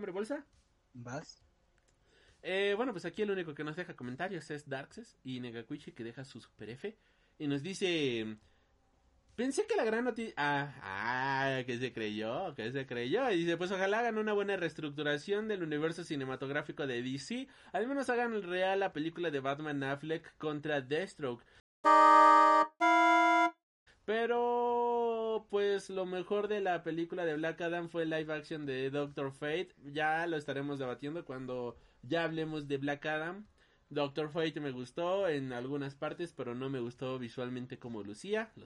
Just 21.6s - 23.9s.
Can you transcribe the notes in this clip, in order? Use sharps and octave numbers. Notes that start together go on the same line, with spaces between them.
D#4 G#4 D5 D#5
E4 F5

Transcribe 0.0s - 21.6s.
hombre bolsa? ¿Vas? Eh, bueno, pues aquí el único que nos deja comentarios es Darkses y Negakuichi que deja su super F y nos dice... Pensé que la gran noticia... Ah, ah, que se creyó, que se creyó. Y dice, pues ojalá hagan una buena reestructuración del universo cinematográfico de DC. Al menos hagan real la película de Batman Affleck contra Deathstroke.